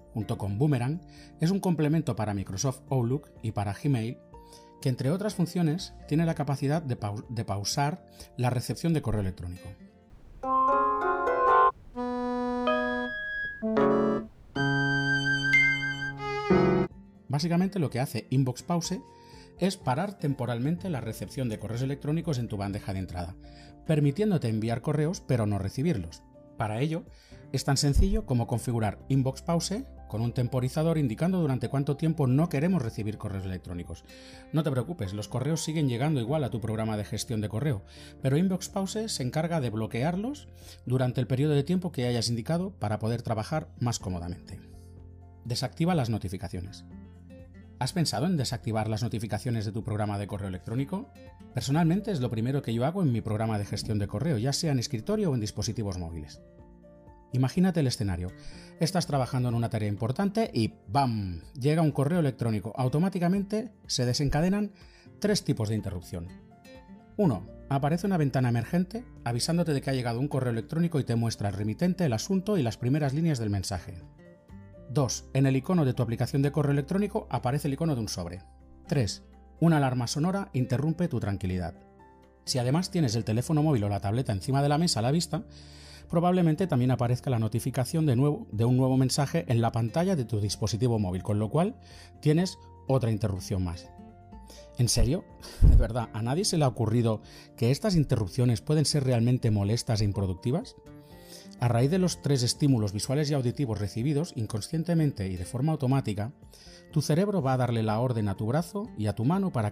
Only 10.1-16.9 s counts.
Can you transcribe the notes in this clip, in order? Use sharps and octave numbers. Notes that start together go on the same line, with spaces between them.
C4
C#4 G#4
F4 F#4 G#4
B4 C5 E5 C6
G4 A4 F5 F#5
B3
D#5 G#6
A3
C#3 F#3 C#5 D5
E4 D5
C#3 G6
C7
G#4
C#2 E3 F#3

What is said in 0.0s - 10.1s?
junto con Boomerang, es un complemento para Microsoft Outlook y para Gmail que entre otras funciones tiene la capacidad de, pausar la recepción de correo electrónico.